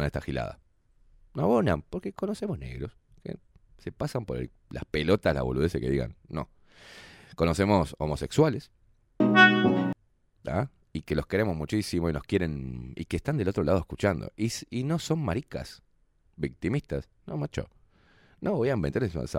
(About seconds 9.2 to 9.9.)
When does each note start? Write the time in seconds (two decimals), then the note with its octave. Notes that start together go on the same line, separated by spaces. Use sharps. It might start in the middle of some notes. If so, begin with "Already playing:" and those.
Already playing: B2 G#3 D#4
9.36 F#4
9.64 B2 F#3 C#4